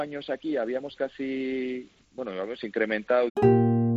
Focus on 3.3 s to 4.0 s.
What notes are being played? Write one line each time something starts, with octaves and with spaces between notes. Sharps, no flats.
G#4
A#2 G4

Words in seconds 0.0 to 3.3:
años aquí habíamos casi, bueno, hemos incrementado